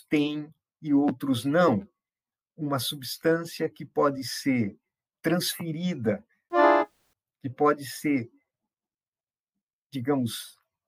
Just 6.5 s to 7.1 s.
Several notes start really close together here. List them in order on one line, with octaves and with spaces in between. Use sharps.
F4 D5 D4 E4 G#4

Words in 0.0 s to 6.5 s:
têm e outros não. Uma substância que pode ser transferida,